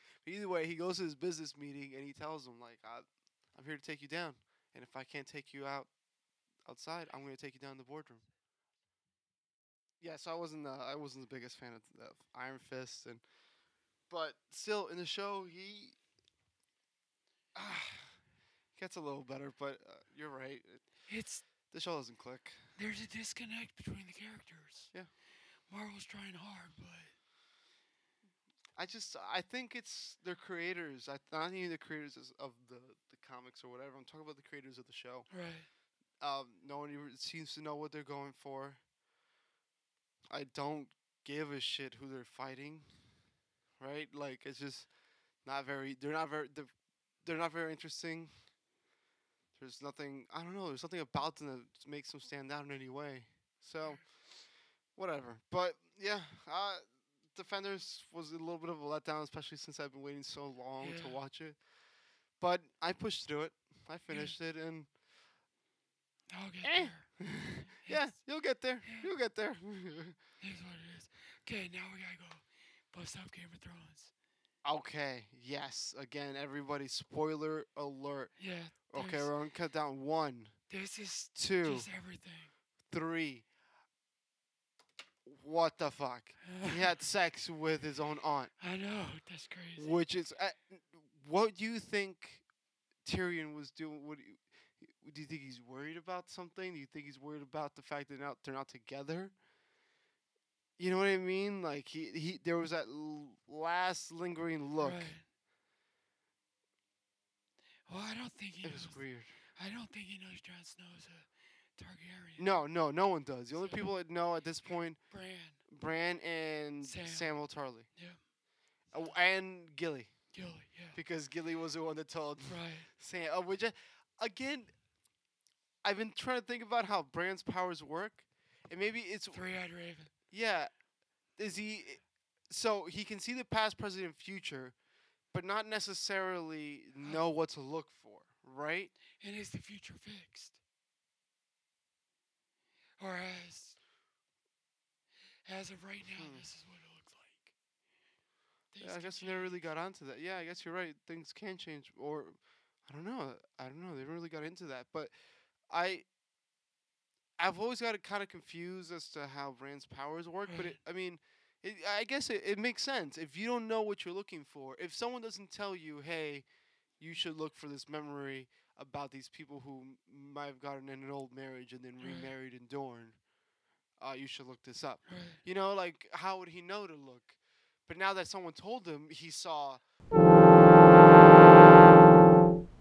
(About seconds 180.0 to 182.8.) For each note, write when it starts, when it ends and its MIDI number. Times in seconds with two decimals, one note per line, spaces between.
180.15 182.59 36
180.15 182.59 51
180.15 182.59 53
180.15 182.59 61
180.15 182.59 67
180.15 182.59 69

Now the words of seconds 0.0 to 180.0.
But either way, he goes to his business meeting and he tells them, like, I'm here to take you down. And if I can't take you out outside, I'm going to take you down in the boardroom. Yeah, so I wasn't, uh, I wasn't the biggest fan of, of Iron Fist, and but still in the show he ah, gets a little better. But uh, you're right, it, It's the show doesn't click. there's a disconnect between the characters. Yeah. Marvel's trying hard, but I just I think it's the creators. I not even the creators of the the comics or whatever. I'm talking about the creators of the show. right. Um, no one even seems to know what they're going for. I don't give a shit who they're fighting. Right? Like it's just not very. They're not very. They're, they're not very interesting. There's nothing. I don't know. There's something about them that makes them stand out in any way. So, whatever. But yeah, uh, Defenders was a little bit of a letdown, especially since I've been waiting so long to watch it. But I pushed through it. I finished it, and I'll get Eh. there. yeah, you'll get there. You'll get there. Here's what it is. Okay, now we gotta go bust up Game of Thrones. Okay. Yes. Again, everybody. Spoiler alert. Yeah. Okay, we're gonna cut down one, This is two, just everything. three. What the fuck? He had sex with his own aunt, I know. That's crazy. which is. Uh, what do you think Tyrion was doing? What do you, think he's worried about something? Do you think he's worried about the fact that now they're not together? You know what I mean? Like he he there was that l- last lingering look. Right. Well, I don't think he It was weird. I don't think he knows Jon Snow's a Targaryen. No, no, no one does. The only people that know at this point, Bran. Bran and Sam. Samuel Tarly. Yeah. Oh, and Gilly, Gilly. Yeah. because Gilly was the one that told Right. Sam. Oh, which, I- again, I've been trying to think about how Bran's powers work, and maybe it's Three-eyed raven. yeah. Is he? So he can see the past, present, and future, but not necessarily know what to look for, right? And is the future fixed? Or as as of right now, Hmm. this is what it looks like. Yeah, I guess we never really got onto that. Yeah, I guess you're right. Things can change, or I don't know. I don't know. They never really got into that, but I, I've always got it kind of confused as to how Bran's powers work. But it, I mean, it, I guess it, it makes sense if you don't know what you're looking for. If someone doesn't tell you, hey, you should look for this memory about these people who m- might have gotten in an old marriage and then remarried in Dorne. Uh, you should look this up. You know, like how would he know to look? But now that someone told him, he saw